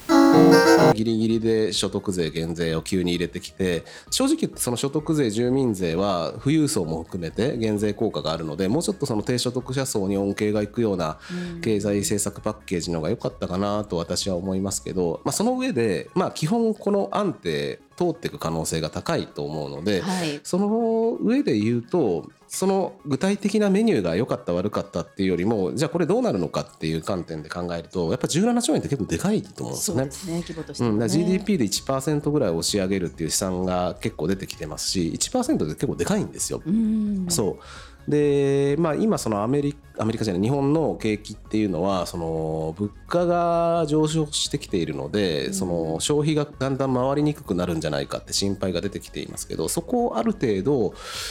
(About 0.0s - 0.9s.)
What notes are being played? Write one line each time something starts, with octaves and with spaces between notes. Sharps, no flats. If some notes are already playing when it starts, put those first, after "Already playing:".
C#4 D4 E4
F#2 C#3 E3
A#4 C5 D5 G5
E4 A#4 C5 F#5 G5
C3 D#3 F3 G3 G#3